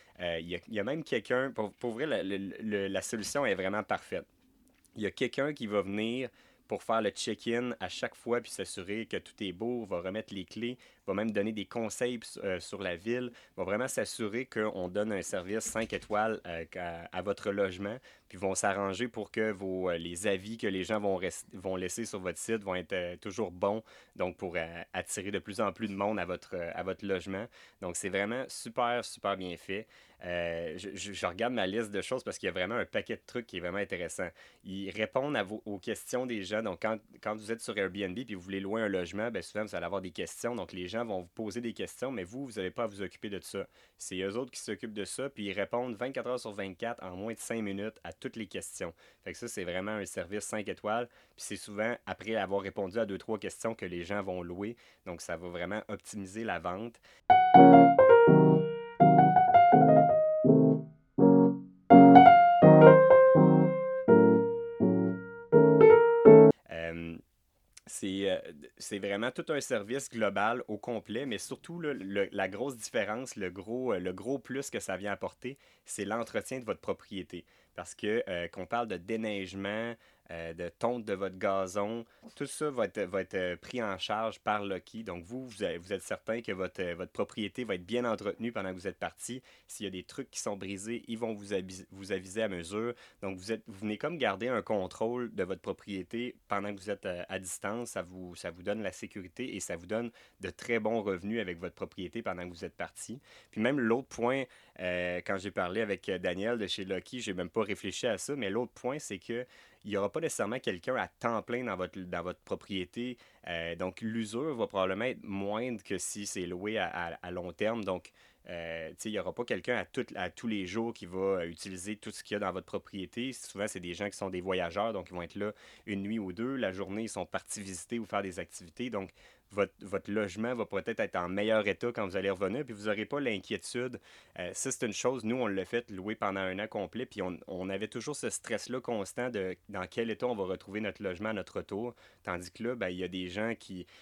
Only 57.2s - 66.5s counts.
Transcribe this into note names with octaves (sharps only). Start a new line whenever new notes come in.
F#5
C#3 F3 A#3 C#4 F#5
F5
C5
A#4
C3 D#3 F#3
C3 D#3 F#3 F5
F#5
F#5
F#5
F5
C3 D#3 A3 C4 F#5
F5
D#5
F5
D#5
C3 D#3 A3 C4
C#3 F#3 A#3 C#4
C#3 F#3 A#3 C#4 F5
F#5
F5
D#3 F#3 C4 D#5
A#4
C5
C5
D#3 F#3 C4
A2 F#3 A3 C#4 A#4
A2 F#3 A3 C#4
D#3 A3 C#4 A#4
A4
A#4
D#3 A3 C#4 A4